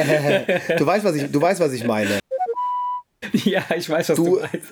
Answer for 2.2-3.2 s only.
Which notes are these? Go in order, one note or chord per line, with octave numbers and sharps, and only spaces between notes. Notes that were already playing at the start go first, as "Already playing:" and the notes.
C5
F#5
A#4
B5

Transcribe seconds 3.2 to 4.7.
ja, ich weiß, was du, Du, meinst.